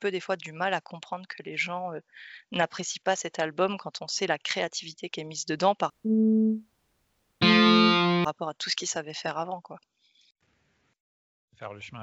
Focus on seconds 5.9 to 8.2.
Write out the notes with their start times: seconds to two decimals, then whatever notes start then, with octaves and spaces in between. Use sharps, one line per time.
6.05 A3
7.42 F3 A3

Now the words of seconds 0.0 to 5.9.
peu des fois du mal à comprendre que les gens n'apprécient pas cet album quand on sait la créativité qui est mise dedans par